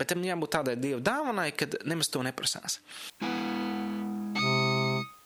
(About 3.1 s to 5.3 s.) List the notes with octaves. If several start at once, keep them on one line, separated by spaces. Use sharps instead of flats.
G#3 B3 E4 G#5
C3 D#6 C#7